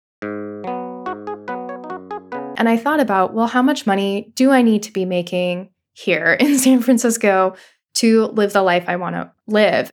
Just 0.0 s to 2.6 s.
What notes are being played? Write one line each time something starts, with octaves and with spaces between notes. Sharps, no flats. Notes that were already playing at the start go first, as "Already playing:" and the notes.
G#2
F#3 B3
G#2 F#4
G#4
F#3 B3 B4
C#5
D#4
F#2 F#4
G#4
C#3 B3 B4